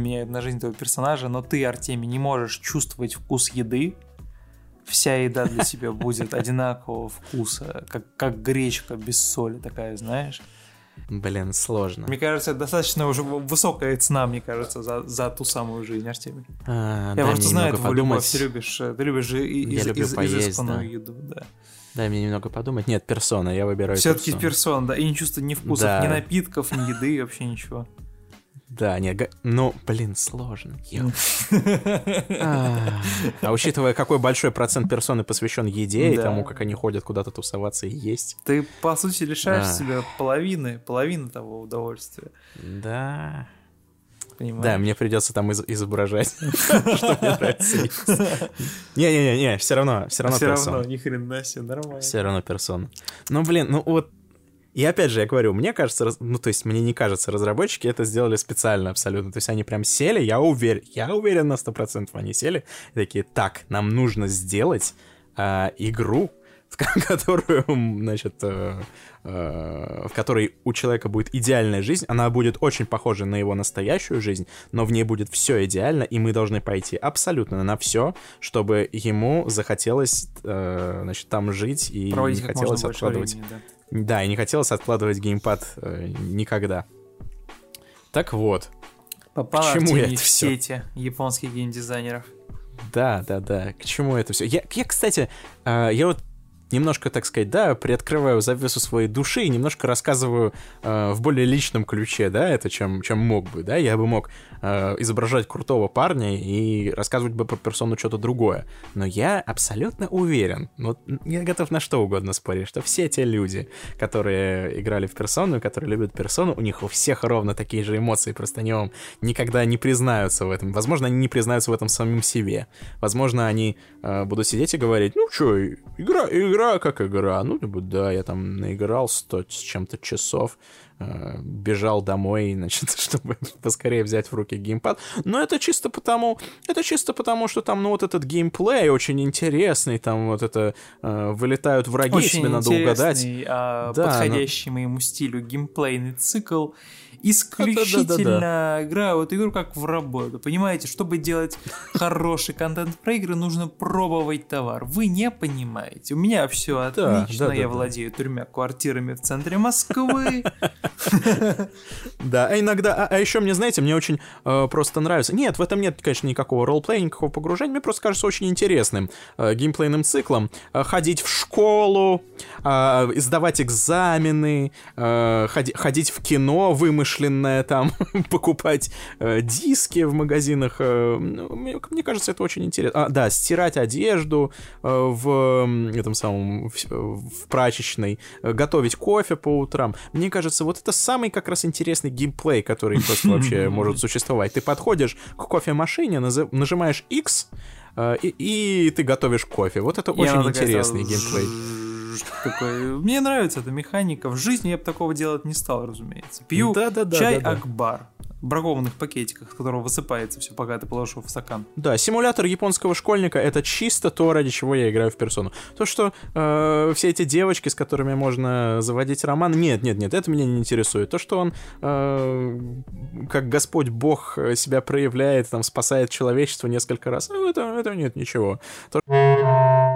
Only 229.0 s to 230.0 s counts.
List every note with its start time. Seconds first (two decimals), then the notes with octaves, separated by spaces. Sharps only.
229.10 C#3
229.36 C#3
229.42 C3